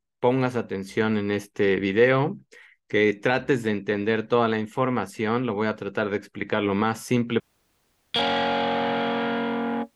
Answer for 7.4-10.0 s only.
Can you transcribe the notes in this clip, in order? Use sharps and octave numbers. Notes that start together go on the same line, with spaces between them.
A#3 C#4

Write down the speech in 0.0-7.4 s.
pongas atención en este video, que trates de entender toda la información, lo voy a tratar de explicar lo más simple